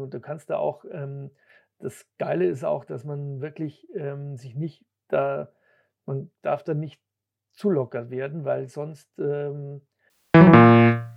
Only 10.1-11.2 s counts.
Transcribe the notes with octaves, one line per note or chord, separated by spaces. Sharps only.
E3
F#3
E3
A#2